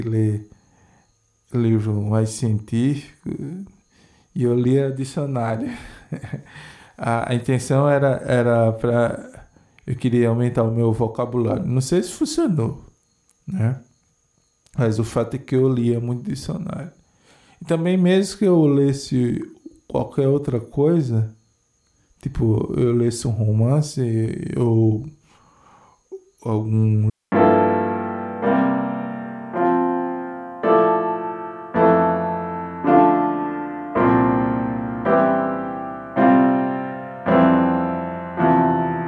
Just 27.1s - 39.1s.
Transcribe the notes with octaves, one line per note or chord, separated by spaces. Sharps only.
G2 F3 A#3 E4 A4
C3 G3 A#3
F3 C4 F4
F3 A3 E4 A4 D5
F2 E3 A3 E4 A4
D3 F3 A3 D4 F4
C2 A#2 F3 C4
E3 G3 C4 E4 G4
C3 G3 C4 F4
F2 E3 G3 C4 E4
E2 C3 F3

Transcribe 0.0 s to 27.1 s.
lê livro mais científico. E eu lia dicionário. a, a intenção era, era para. Eu queria aumentar o meu vocabulário. Não sei se funcionou, né? Mas o fato é que eu lia muito dicionário. E também, mesmo que eu lesse qualquer outra coisa, Tipo, eu lesse um romance ou algum